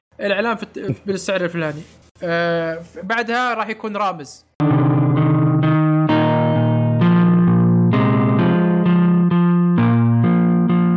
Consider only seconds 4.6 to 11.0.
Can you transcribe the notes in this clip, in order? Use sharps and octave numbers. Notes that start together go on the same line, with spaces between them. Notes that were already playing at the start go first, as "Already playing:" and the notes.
Already playing: D3 D#3 D4
C3
D#3
D#3
A#2 D#3 D#4
A#2
F3
A#2
C3 G#3
F3
F3
F3
A#2 A#3
F3
F3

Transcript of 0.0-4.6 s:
الإعلان في الت... بالسعر الفلاني. آه بعدها راح يكون رامز.